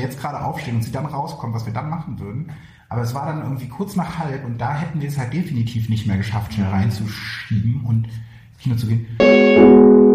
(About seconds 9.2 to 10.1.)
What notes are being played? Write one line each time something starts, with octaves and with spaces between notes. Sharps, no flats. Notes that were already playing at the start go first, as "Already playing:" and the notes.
Already playing: G#3 B3 F#4 C#5
G#3 B3 F#4